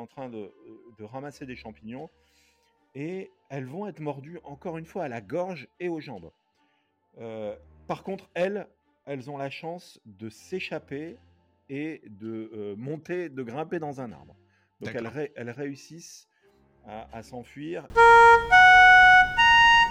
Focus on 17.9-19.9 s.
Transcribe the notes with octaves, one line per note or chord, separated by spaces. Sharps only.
A#4
F#5
A#5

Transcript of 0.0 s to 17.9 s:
en train de, de ramasser des champignons et elles vont être mordues encore une fois à la gorge et aux jambes. Euh, par contre, elles, elles ont la chance de s'échapper et de euh, monter, de grimper dans un arbre. Donc elles, D'accord. ré- elles réussissent à, à s'enfuir